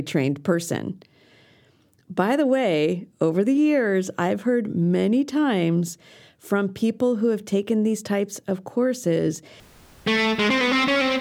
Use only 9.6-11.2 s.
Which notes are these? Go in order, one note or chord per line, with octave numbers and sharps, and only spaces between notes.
A3
G#3
C4
B3
C4
C#4
C4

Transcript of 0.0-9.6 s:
trained person. By the way, over the years, I've heard many times from people who have taken these types of courses